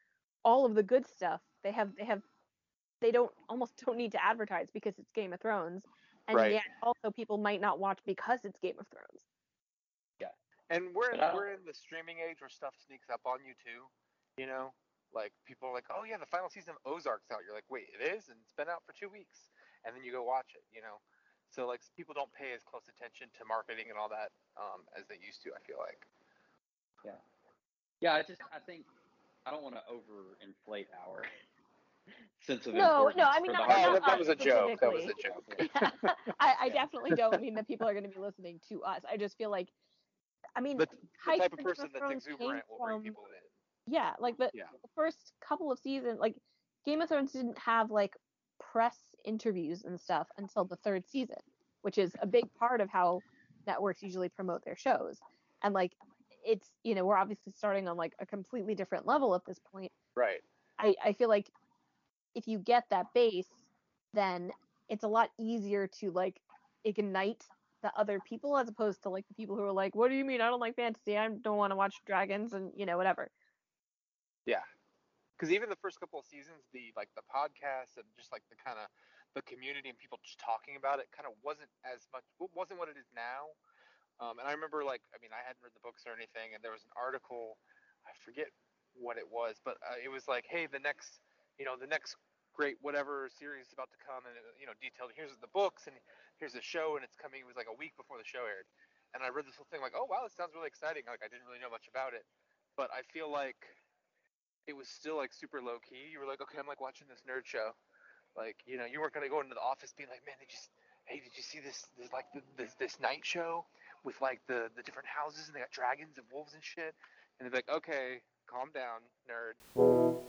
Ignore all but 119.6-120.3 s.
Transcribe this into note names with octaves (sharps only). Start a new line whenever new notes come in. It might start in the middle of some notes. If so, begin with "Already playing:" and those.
E2 B2
E3 B3 E4